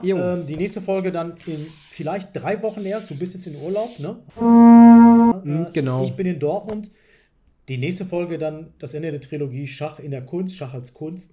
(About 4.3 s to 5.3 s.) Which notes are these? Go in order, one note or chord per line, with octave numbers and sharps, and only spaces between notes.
A#3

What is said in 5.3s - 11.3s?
Mhm, genau. Ich bin in Dortmund. Die nächste Folge dann das Ende der Trilogie Schach in der Kunst, Schach als Kunst,